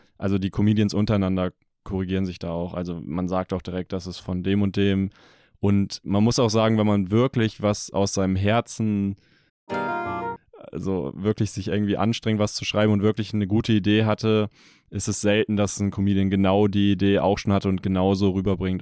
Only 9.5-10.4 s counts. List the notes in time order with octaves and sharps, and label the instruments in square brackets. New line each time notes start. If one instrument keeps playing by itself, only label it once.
[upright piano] B2 D#3 B3 [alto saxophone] G3 [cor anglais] D#4 [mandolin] G#4 F5
[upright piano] A#2 G3 F#5 [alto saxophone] F4
[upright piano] B1 F#2 A2 [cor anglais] D4
[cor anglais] A#4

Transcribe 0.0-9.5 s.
also die Comedians untereinander korrigieren sich da auch. Also man sagt auch direkt, das ist von dem und dem. Und man muss auch sagen, wenn man wirklich was aus seinem Herzen,